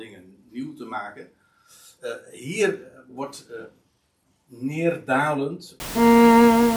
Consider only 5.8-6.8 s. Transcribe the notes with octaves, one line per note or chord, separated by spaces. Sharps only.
A#3